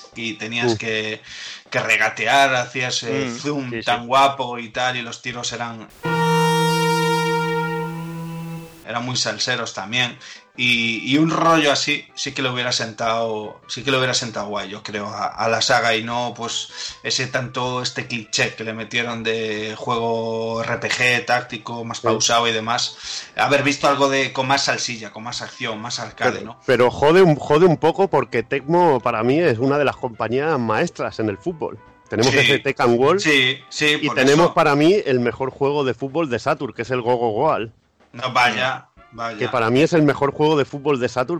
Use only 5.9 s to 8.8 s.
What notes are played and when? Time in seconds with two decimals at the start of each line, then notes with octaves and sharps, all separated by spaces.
6.05 E3 A#4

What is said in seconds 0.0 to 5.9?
y tenías que, que regatear, hacías eh, Mm, zoom sí, sí. tan guapo y tal, y los tiros eran,